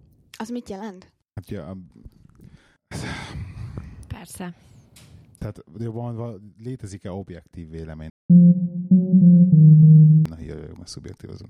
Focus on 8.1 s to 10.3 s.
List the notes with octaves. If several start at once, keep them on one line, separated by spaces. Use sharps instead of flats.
F3
F#3
F3
D#3
D#3